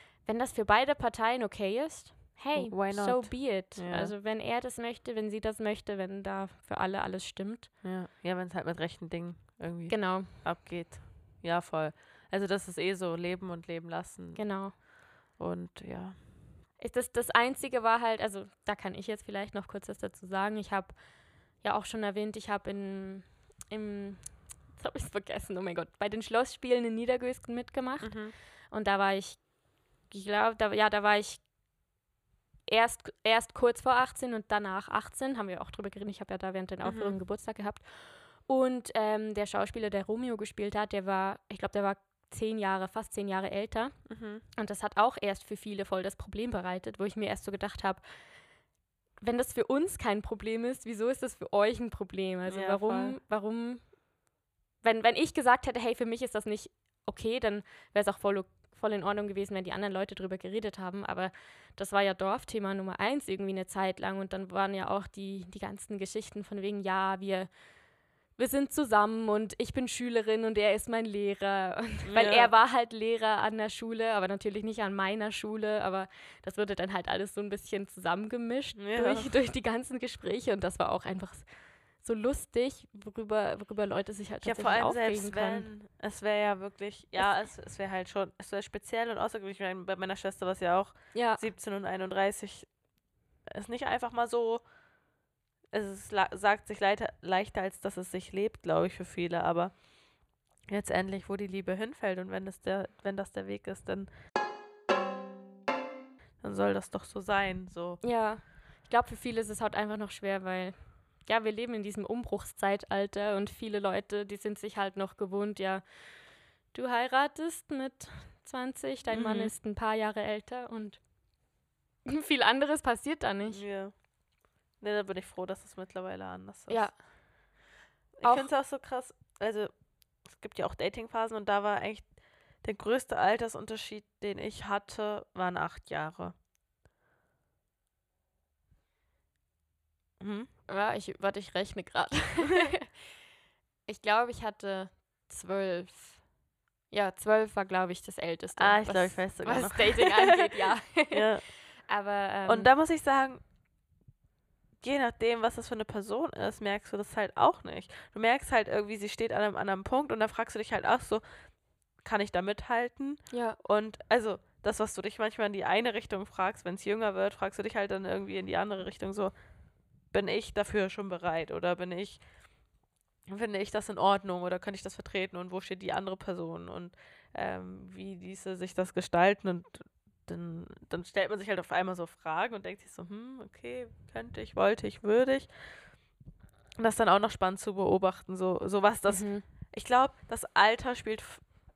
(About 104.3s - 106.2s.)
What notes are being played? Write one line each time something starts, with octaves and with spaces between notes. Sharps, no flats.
G#4
G3 C4 C#5
C4 D4 F5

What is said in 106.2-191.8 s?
dann soll das doch so sein, so. Ja, ich glaube, für viele ist es halt einfach noch schwer, weil ja, wir leben in diesem Umbruchszeitalter und viele Leute, die sind sich halt noch gewohnt, ja, du heiratest mit 20, dein Mann Mhm. ist ein paar Jahre älter und viel anderes passiert da nicht. Ja. Ne, da bin ich froh, dass es mittlerweile anders ist. Ja, Ich finde es auch so krass. Also, es gibt ja auch Datingphasen und da war eigentlich der größte Altersunterschied, den ich hatte, waren acht Jahre. Mhm. ja ich, warte, ich rechne gerade. ich glaube, ich hatte zwölf. Ja, zwölf war, glaube ich, das Älteste. Ah, ich glaube, ich weiß sogar Was noch. Dating angeht, ja. Ja. Aber ähm, Und da muss ich sagen, je nachdem, was das für eine Person ist, merkst du das halt auch nicht. Du merkst halt irgendwie, sie steht an einem anderen Punkt und dann fragst du dich halt auch so, kann ich da mithalten? ja, Und also, das, was du dich manchmal in die eine Richtung fragst, wenn es jünger wird, fragst du dich halt dann irgendwie in die andere Richtung so, bin ich dafür schon bereit oder bin ich, finde ich das in Ordnung oder kann ich das vertreten und wo steht die andere Person und ähm, wie ließe sich das gestalten und dann, dann stellt man sich halt auf einmal so Fragen und denkt sich so, hm, okay, könnte ich, wollte ich, würde ich. Und das ist dann auch noch spannend zu beobachten, so, so was das mhm. ich glaube, das Alter spielt,